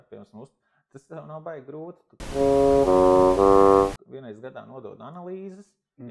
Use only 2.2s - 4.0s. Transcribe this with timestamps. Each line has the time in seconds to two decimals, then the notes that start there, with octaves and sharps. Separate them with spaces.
2.34 C#3
2.85 F#2
3.37 G2